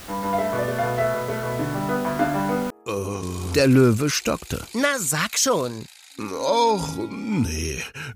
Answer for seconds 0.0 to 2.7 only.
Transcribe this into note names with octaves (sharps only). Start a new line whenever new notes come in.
G2
G2
F5
A3 E5
B2
D5
A3
B2 F5
A3 E5
B2
A3
B2
D3
G3
B3
D2
D3 F5
G3
B3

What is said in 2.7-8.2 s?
äh... Der Löwe stockte. Na, sag schon. Och, nee.